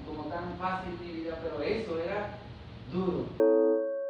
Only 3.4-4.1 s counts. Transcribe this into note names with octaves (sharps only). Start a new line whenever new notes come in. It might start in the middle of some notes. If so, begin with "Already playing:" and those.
Already playing: C4 E4 A4 C#5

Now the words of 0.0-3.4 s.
como, tan fácil mi vida, pero eso era duro,